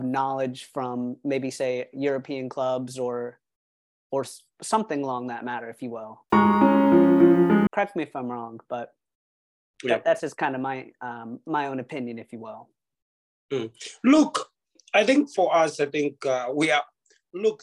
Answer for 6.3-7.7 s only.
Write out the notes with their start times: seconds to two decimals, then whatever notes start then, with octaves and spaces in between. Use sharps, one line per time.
6.32 G#3 A#5 C#6
6.61 C#4
6.92 F3
7.20 F3
7.50 G#3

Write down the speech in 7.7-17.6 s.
Correct me if I'm wrong, but yeah. that, that's just kind of my um, my own opinion, if you will. Mm. Look, I think for us, I think uh, we are. Look,